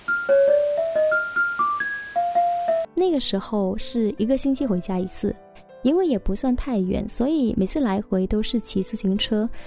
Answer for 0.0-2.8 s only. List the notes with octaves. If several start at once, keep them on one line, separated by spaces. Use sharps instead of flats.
F6
C#5
D5
E5
D#5
F6
F6
D6
G#6
F5
F5
E5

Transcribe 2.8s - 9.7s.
那个时候是一个星期回家一次，因为也不算太远，所以每次来回都是骑自行车。